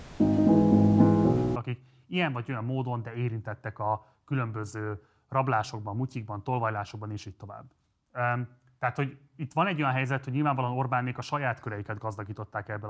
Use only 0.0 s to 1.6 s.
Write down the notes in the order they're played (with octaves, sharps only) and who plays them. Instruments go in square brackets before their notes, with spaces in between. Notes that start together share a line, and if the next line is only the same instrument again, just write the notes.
[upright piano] G#1 D#4
D#4
G#2 E3
E4
G#1
G#2 E3
B1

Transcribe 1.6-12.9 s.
akik ilyen vagy olyan módon, de érintettek a különböző rablásokban, mutyikban, tolvajlásokban, és így tovább. Tehát, hogy itt van egy olyan helyzet, hogy nyilvánvalóan Orbánék a saját köreiket gazdagították ebből